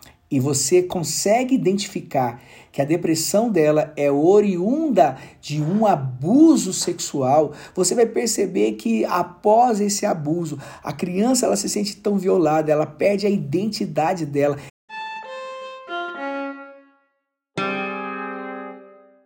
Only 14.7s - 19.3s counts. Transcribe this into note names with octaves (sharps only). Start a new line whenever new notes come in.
A5
C5
F4
C#4
G3 C4 G#4